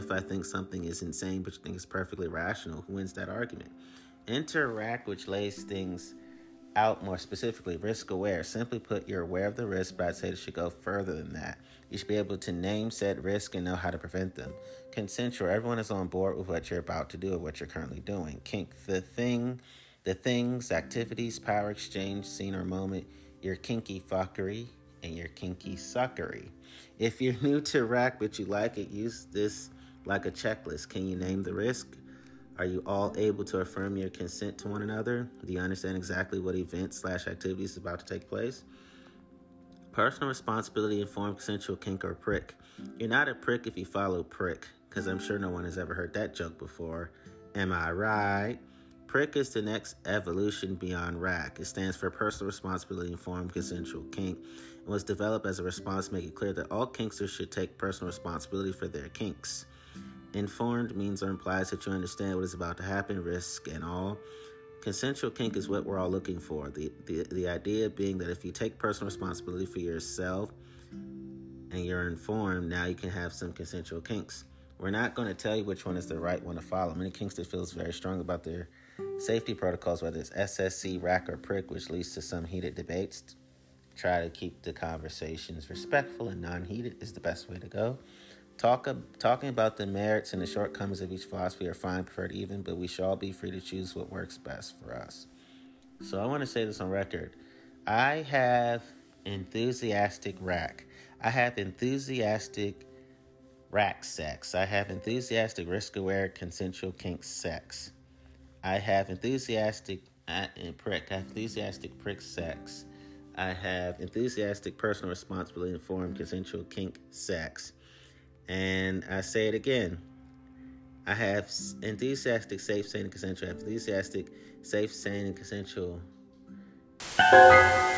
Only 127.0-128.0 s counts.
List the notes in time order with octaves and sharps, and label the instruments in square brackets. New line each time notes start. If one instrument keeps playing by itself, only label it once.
[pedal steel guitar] F#5 G5 A5
[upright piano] F#4 C5 G#6
D#6 B6 C7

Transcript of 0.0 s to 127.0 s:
if I think something is insane but you think it's perfectly rational? Who wins that argument? Interact, which lays things out more specifically risk aware. Simply put, you're aware of the risk, but I'd say it should go further than that. You should be able to name said risk and know how to prevent them. Consensual, everyone is on board with what you're about to do or what you're currently doing. Kink, the thing, the things, activities, power exchange, scene or moment, your kinky fuckery, and your kinky suckery. If you're new to rack but you like it, use this like a checklist. Can you name the risk? Are you all able to affirm your consent to one another? Do you understand exactly what event slash activity is about to take place? Personal responsibility informed consensual kink or prick. You're not a prick if you follow prick, because I'm sure no one has ever heard that joke before. Am I right? Prick is the next evolution beyond RAC. It stands for Personal Responsibility Informed Consensual Kink and was developed as a response to make it clear that all kinksters should take personal responsibility for their kinks. Informed means or implies that you understand what is about to happen, risk, and all. Consensual kink is what we're all looking for. The, the, the idea being that if you take personal responsibility for yourself and you're informed, now you can have some consensual kinks. We're not going to tell you which one is the right one to follow. Many kinksters feels very strong about their safety protocols, whether it's SSC, rack, or prick, which leads to some heated debates. Try to keep the conversations respectful and non heated is the best way to go. Talk, talking about the merits and the shortcomings of each philosophy are fine, preferred even, but we should all be free to choose what works best for us. So I want to say this on record. I have enthusiastic rack. I have enthusiastic rack sex. I have enthusiastic risk aware consensual kink sex. I have enthusiastic uh, prick. I have enthusiastic prick sex. I have enthusiastic personal responsibility informed consensual kink sex. And I say it again. I have enthusiastic, safe, sane, and consensual. I have enthusiastic, safe, sane, and consensual